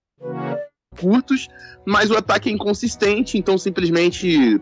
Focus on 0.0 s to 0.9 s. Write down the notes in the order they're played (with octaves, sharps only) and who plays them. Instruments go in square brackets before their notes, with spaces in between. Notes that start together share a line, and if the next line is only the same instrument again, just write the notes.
[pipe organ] C#3 E3 A#3 C#4 F#4 [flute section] B4
[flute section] D5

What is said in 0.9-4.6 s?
curtos, mas o ataque é inconsistente, então simplesmente